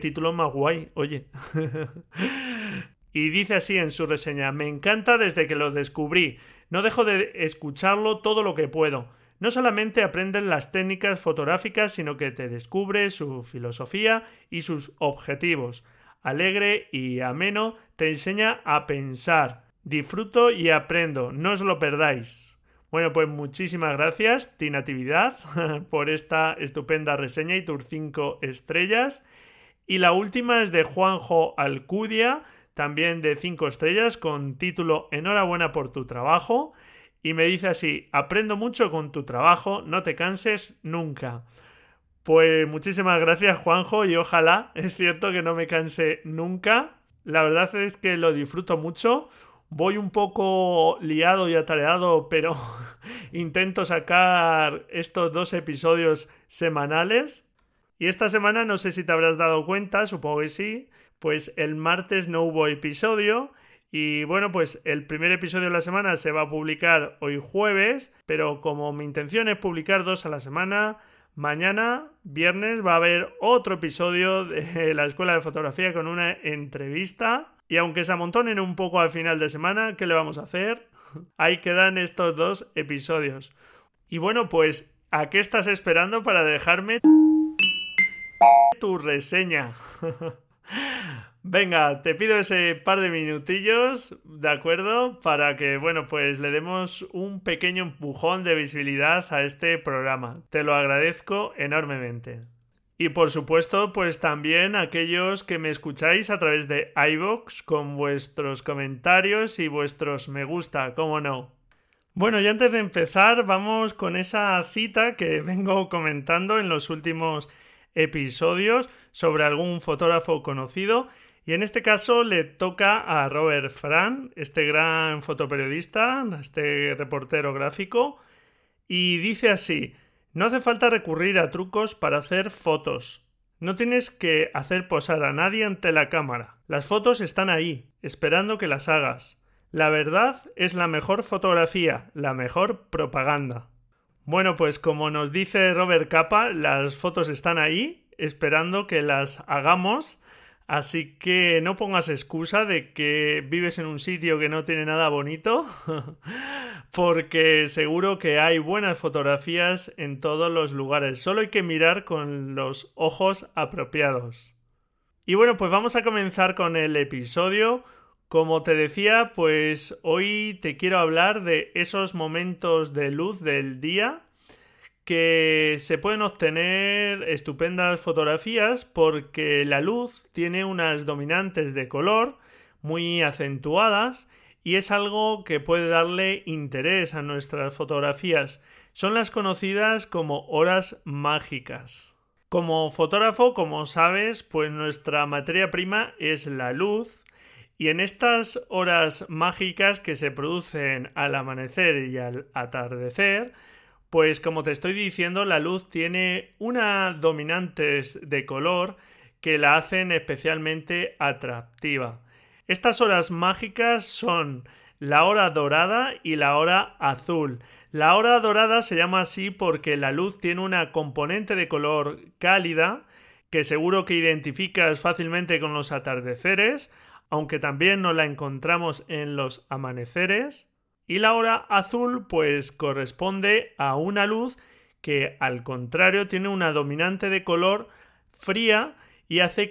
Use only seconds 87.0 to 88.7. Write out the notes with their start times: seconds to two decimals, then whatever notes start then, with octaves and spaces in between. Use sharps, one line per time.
87.04 D#4
87.59 E7 F#7
87.98 C7
88.41 F5 G#5 A#5